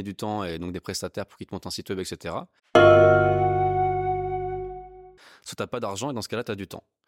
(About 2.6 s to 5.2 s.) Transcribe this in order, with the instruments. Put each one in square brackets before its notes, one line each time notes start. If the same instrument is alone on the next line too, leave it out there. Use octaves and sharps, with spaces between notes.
[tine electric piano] G1 F#4 [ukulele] F4 [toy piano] A#4 D#5 [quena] F#5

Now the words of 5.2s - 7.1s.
Soit t'as pas d'argent et dans ce cas-là, tu as du temps.